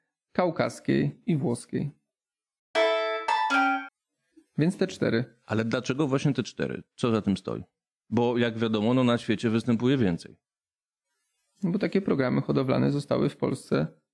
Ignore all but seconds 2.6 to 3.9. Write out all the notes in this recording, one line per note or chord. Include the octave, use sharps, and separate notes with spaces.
E4 A4 E5
A5 B5
C#4 G5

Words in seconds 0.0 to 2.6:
kaukaskiej i włoskiej.